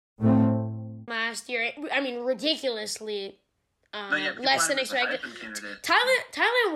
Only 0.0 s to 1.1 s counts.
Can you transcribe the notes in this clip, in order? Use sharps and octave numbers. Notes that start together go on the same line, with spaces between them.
A2 A3 C4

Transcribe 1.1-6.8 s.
last year. I mean, ridiculously uh, yeah, less than him as a expected. Tylan Tylan